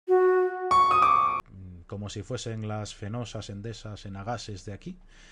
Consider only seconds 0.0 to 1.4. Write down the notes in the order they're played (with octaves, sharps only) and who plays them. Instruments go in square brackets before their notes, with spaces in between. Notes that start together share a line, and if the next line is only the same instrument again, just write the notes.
[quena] F#4
[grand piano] C#6
D#6
D6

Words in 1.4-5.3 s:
Mm, como si fuesen las fenosas, endesas, enagases de aquí,